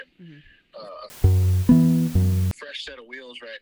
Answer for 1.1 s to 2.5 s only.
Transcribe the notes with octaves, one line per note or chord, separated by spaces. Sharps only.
F#2
E3 B3
F#2